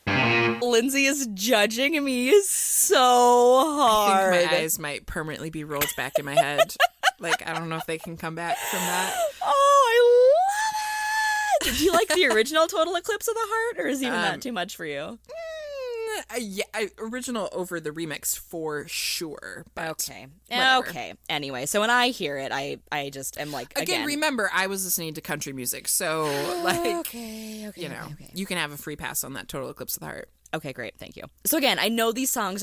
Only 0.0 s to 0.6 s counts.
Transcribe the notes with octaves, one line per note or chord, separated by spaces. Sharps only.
G2
C3
A#2